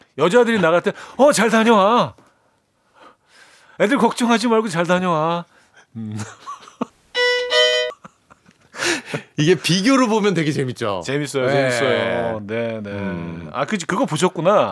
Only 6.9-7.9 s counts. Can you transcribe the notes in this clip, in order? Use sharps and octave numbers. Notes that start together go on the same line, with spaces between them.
B4
B4 D#5